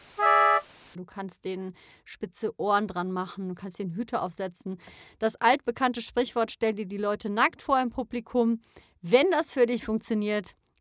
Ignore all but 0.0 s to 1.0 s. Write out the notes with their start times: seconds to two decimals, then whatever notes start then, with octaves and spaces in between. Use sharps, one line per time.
0.18 G#4
0.22 E5
0.26 D5